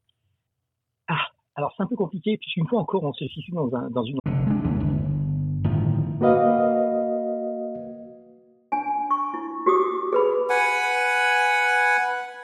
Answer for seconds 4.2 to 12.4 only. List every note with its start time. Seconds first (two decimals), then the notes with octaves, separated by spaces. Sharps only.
4.26 F1 D3
4.47 G#3 D4
4.64 D#2 C#3 E3
4.80 G1
5.64 G1 A2 D#3 F3
6.21 A#3 F#4 B4 D#5 F5
8.72 D4 G#5
9.11 C#6
9.34 E4
9.66 F#4 G4 D6 D#6
10.13 G#4 B4 B5
10.50 B4 F#5 G#5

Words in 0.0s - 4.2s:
Ah, alors c'est un peu compliqué, puisqu'une fois encore, on se situe dans, un, dans une